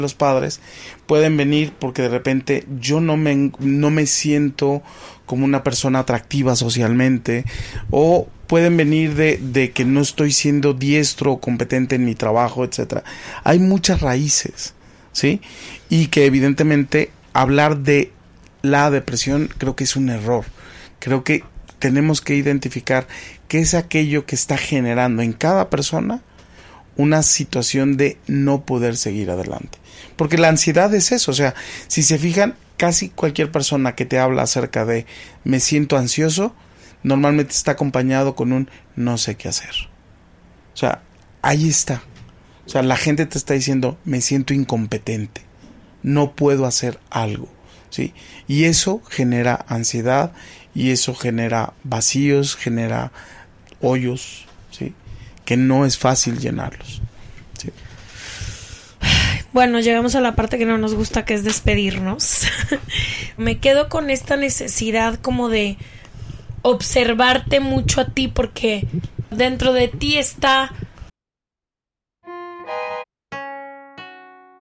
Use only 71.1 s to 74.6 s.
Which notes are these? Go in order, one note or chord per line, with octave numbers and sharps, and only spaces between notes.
F4
B4 D#5 G5 G#5 A#5 C6
C#4
F#4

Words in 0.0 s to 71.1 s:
los padres, pueden venir porque de repente yo no me, no me siento como una persona atractiva socialmente, o pueden venir de, de que no estoy siendo diestro o competente en mi trabajo, etcétera. Hay muchas raíces, ¿sí? Y que evidentemente hablar de la depresión creo que es un error. Creo que tenemos que identificar qué es aquello que está generando en cada persona una situación de no poder seguir adelante. Porque la ansiedad es eso, o sea, si se fijan, casi cualquier persona que te habla acerca de me siento ansioso, normalmente está acompañado con un no sé qué hacer. O sea, ahí está. O sea, la gente te está diciendo me siento incompetente, no puedo hacer algo. ¿sí? Y eso genera ansiedad y eso genera vacíos, genera hoyos. Que no es fácil llenarlos. Bueno, llegamos a la parte que no nos gusta, que es despedirnos. Me quedo con esta necesidad como de observarte mucho a ti porque dentro de ti está